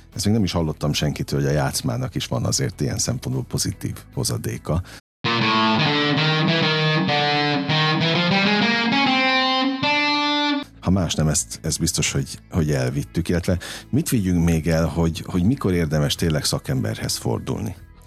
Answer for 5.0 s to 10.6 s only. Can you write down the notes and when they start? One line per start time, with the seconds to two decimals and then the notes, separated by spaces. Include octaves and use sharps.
5.25 A#2
5.41 A2
5.79 D#3
5.86 D3
6.17 D#3
6.48 E3
6.62 D#3
7.08 D3
7.69 D#3
8.01 E3
8.15 F3
8.31 G3
8.46 G#3
8.61 A#3
8.92 C#4
9.06 C4
9.83 D4